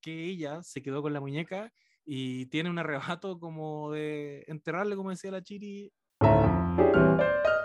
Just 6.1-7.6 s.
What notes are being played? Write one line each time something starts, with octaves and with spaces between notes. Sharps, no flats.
D1 D#3 A3 C#4 E5 A#5
F2
C#4 D4 E4 G4 G#4
D#1 E3 G3 C4 C#5 F6
C5 D5
D#5 F6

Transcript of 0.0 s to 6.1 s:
qué ella se quedó con la muñeca y tiene un arrebato como de enterrarle, como decía la Chiri,